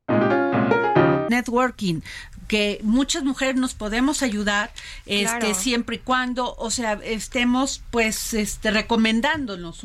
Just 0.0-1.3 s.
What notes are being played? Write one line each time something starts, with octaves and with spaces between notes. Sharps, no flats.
C2 A#2 G#3 D#4
G4
C#4 F4
C2 A#2 G#3
A#4
G#4
D#2 C#3 F3 D#4 G4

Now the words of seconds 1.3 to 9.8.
networking, que muchas mujeres nos podemos ayudar, este, siempre y cuando, o sea, estemos pues este recomendándonos